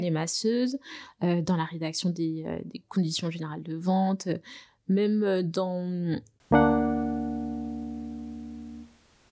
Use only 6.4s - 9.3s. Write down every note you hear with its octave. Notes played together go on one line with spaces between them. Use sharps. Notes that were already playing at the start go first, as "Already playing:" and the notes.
D2 A#3 D4 F#5